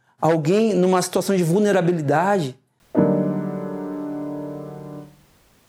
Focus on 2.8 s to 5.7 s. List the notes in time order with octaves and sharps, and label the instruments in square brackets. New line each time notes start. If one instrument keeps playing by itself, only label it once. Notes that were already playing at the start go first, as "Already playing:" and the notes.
[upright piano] D3 F#3 G3 A#3 D4 D#4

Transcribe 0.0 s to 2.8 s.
alguém numa situação de vulnerabilidade,